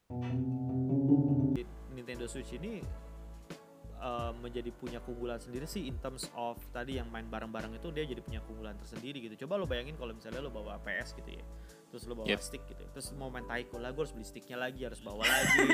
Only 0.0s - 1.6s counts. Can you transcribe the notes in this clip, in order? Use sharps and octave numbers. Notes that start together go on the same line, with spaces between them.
B2
C3
C3
C#3
D3
C3
C3